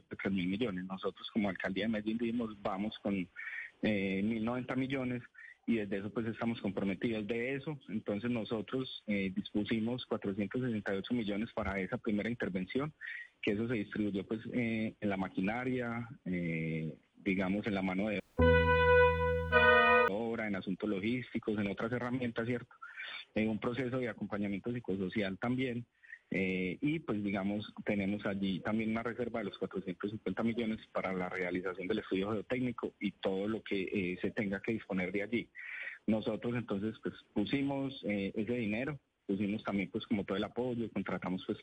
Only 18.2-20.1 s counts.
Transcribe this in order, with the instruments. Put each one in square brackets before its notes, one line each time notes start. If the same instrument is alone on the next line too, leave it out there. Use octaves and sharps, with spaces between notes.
[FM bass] E2 [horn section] B4
[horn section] A#3 B4 D#5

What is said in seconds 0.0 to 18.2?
de 3 mil millones. Nosotros como alcaldía de Medellín dijimos vamos con eh, 1.090 millones y desde eso pues estamos comprometidos de eso. Entonces nosotros eh, dispusimos 468 millones para esa primera intervención, que eso se distribuyó pues eh, en la maquinaria, eh, digamos en la mano de